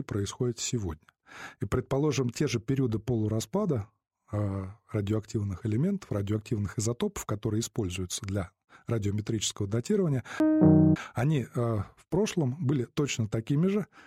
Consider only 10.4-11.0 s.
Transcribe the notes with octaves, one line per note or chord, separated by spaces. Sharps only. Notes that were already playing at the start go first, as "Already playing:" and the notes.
Already playing: D#4
F#2 D#3 F#3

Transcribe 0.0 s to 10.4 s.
происходят сегодня. И, предположим, те же периоды полураспада радиоактивных элементов, радиоактивных изотопов, которые используются для радиометрического датирования,